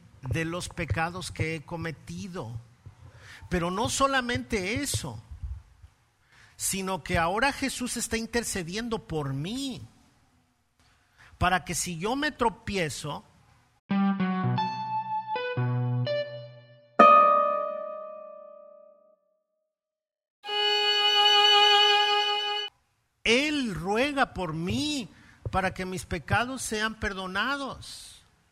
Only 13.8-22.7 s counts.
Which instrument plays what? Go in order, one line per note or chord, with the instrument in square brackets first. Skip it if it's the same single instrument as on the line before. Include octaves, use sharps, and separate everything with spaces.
[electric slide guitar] G3
F#3
B2
A5
B4
B2
D5
[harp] D5 D#5
[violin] G#4 F#6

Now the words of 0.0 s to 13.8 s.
de los pecados que he cometido. Pero no solamente eso, sino que ahora Jesús está intercediendo por mí. Para que si yo me tropiezo,